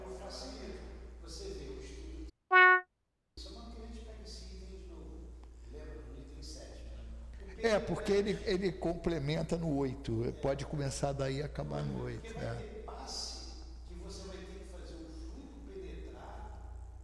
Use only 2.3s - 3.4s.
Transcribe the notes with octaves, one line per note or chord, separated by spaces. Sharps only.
F#4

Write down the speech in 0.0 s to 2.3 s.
Eu facilito. Você vê o estudo.